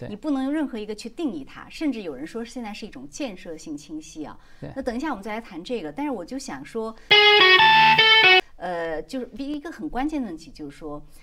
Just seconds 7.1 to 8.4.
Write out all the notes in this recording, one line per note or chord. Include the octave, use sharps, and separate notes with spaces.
G#4
F#4
D#2 A5
A4
F#4